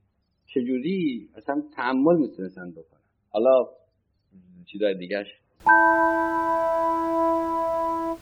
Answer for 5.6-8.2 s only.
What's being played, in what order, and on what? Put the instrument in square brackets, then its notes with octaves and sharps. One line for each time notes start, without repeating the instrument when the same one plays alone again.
[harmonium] E4 [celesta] A5 B5 G6